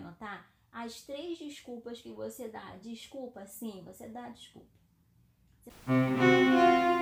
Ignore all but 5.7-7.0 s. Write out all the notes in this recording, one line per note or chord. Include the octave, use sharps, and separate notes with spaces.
C3
C4 F#4
F4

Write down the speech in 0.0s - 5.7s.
anotar as três desculpas que você dá. Desculpa, sim, você dá desculpa. Você